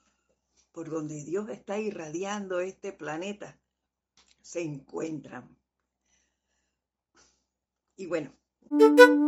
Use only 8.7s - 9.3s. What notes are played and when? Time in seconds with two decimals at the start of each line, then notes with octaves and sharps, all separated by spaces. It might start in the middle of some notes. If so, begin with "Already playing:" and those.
Already playing: D4
8.80 A4
8.98 B4